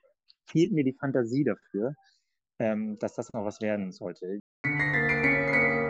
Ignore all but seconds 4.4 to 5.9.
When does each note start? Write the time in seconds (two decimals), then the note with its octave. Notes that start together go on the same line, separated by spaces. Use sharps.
4.64 D3 B6 C#7
4.79 A#6 C7
4.93 A#3 A6 B6
5.09 C7 D7
5.23 C#4 B6 C#7
5.48 C7
5.53 A#3 B6 C#7